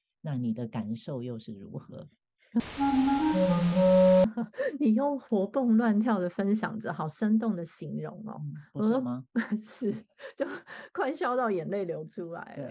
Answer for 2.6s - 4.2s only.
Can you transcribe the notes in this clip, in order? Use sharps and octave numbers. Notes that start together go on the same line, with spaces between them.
C#4
C4
C#4
D#4
F#3
F3
F3
F#3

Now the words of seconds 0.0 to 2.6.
那你的感受又是如何？